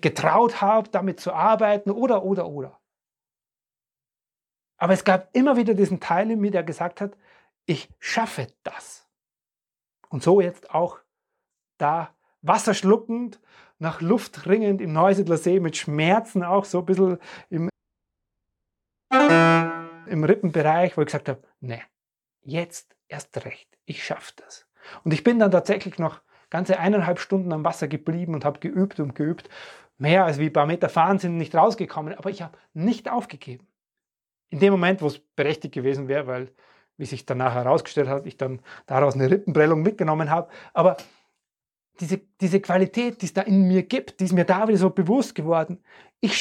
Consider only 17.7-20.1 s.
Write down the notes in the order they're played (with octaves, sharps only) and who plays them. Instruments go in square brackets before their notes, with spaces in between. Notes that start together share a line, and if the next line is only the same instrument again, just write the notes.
[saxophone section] C4
D4
E3